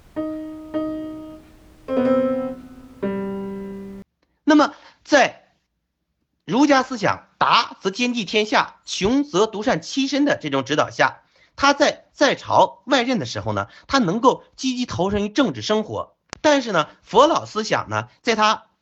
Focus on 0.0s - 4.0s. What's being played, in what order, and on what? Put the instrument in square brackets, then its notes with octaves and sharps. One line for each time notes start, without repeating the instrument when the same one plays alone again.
[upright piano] D#4
D#4
C4
B3
C4
G3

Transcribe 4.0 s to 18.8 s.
那么在儒家思想达则兼济天下，穷则独善其身的这种指导下，他在在朝外任的时候呢，他能够积极投身于政治生活；但是呢，佛老思想呢，在他